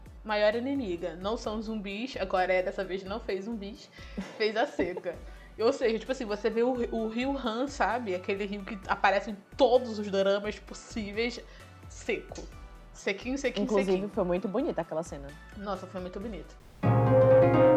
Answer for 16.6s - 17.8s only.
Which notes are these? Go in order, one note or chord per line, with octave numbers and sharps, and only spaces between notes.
C2 A#2 G#3 C#4
C4
C4
C#4
C#4 F4
C4 D#4